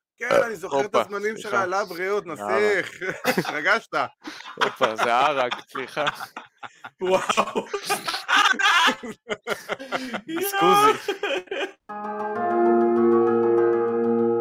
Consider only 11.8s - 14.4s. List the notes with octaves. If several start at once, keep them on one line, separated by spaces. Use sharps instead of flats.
G#3 G#4
G#3 G4
G#3 G4
A#2 F4
A#2 G#4
A#2 A4
A#2 G#4
A#2 F#4
A#2 F#4
A#2 G#4
G#3 A4
G#3 G4
A#2 G#4
A#2
A#2
A#2